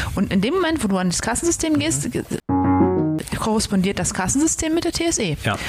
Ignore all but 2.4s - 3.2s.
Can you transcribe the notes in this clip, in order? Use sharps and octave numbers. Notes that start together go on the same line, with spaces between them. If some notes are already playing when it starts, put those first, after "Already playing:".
F#2
F#2
F#3
D#3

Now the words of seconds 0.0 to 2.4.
Und in dem Moment, wo du an das Kassensystem gehst, ge-